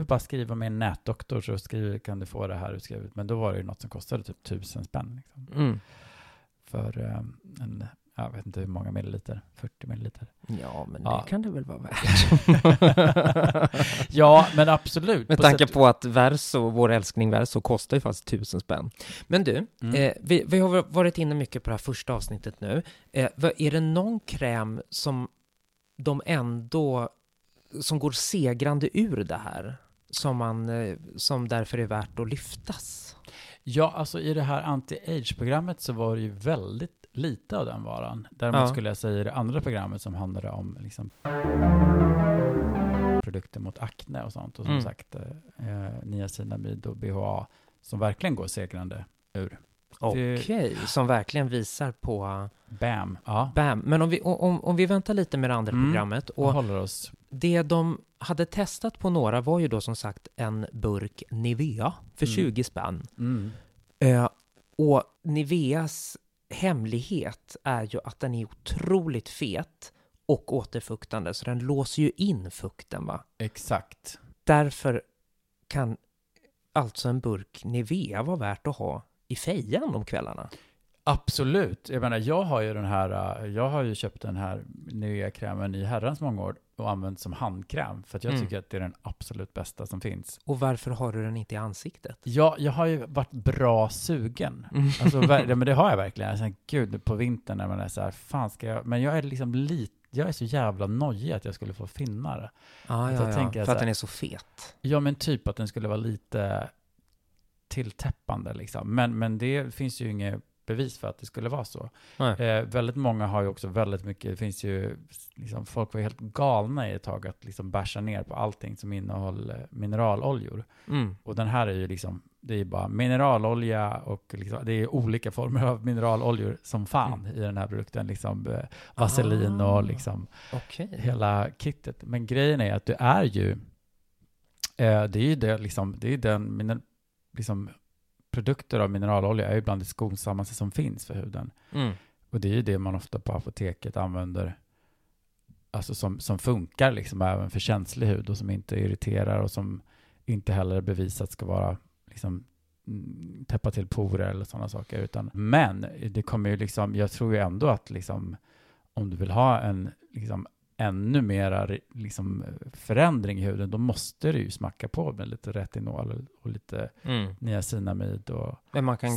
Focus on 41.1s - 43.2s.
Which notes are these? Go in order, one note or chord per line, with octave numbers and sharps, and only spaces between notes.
D3
D#2
F3
D3
E3
G#3
C3
D2
G3
B3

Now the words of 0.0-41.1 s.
bara skriva med en nätdoktor så skriver, kan du få det här utskrivet. Men då var det ju något som kostade typ tusen spänn liksom. Mm. För eh, en, jag vet inte hur många milliliter, 40 milliliter. Ja, men Ja. det kan det väl vara värt. Ja, men absolut. Med På tanke sätt- på att Verso, vår älskling Verso, kostar ju faktiskt tusen spänn. Men du, Mm. eh, vi, vi har varit inne mycket på det här första avsnittet nu. Eh, är det någon kräm som de ändå, som går segrande ur det här? Som, man, eh, som därför är värt att lyftas? Ja, alltså i det här anti-age-programmet så var det ju väldigt lite av den varan. Däremot Ja. skulle jag säga i det andra programmet som handlade om liksom,